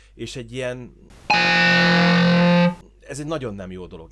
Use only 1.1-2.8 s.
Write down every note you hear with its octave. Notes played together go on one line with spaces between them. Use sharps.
F3 G#5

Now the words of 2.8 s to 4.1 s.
ez egy nagyon nem jó dolog.